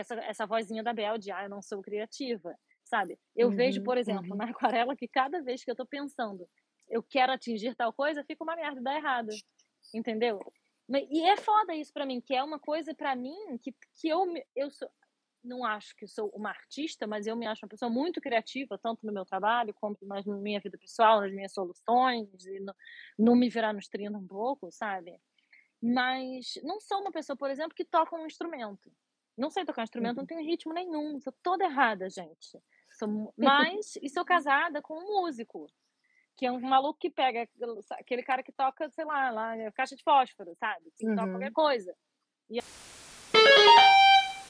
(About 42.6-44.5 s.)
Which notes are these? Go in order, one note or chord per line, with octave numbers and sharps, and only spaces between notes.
A4
C#5
G#4
A#5
G5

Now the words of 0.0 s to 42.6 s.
essa, essa vozinha da Bel de, ah, eu não sou criativa, sabe? Eu uhum, vejo, por exemplo, uhum. na aquarela que cada vez que eu tô pensando, eu quero atingir tal coisa, fica uma merda, dá errado, entendeu? E é foda isso para mim, que é uma coisa para mim que, que eu, eu sou não acho que sou uma artista, mas eu me acho uma pessoa muito criativa, tanto no meu trabalho, quanto na minha vida pessoal, nas minhas soluções, e no, não me virar nos 30 um pouco, sabe? Mas não sou uma pessoa, por exemplo, que toca um instrumento. Não sei tocar um instrumento, uhum. não tenho ritmo nenhum, sou toda errada, gente. Sou, mas, e sou casada com um músico, que é um maluco que pega aquele cara que toca, sei lá, lá caixa de fósforo, sabe? Que uhum. toca qualquer coisa. E